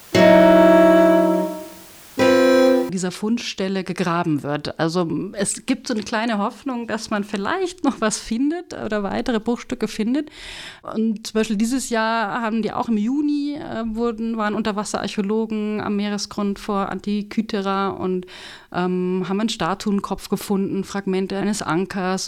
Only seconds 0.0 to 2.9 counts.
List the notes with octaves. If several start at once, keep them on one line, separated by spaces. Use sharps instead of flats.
F#3 D#4 E4
F3 C4 B4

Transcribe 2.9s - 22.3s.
dieser Fundstelle gegraben wird. Also es gibt so eine kleine Hoffnung, dass man vielleicht noch was findet oder weitere Bruchstücke findet. Und zum Beispiel dieses Jahr haben die auch im Juni äh, wurden, waren Unterwasserarchäologen am Meeresgrund vor Antikythera und ähm, haben einen Statuenkopf gefunden, Fragmente eines Ankers